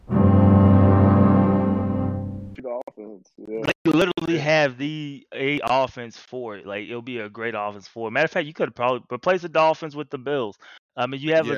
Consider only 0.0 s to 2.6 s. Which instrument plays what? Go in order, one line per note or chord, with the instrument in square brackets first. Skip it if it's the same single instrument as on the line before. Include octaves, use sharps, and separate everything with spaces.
[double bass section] F1 G2 C4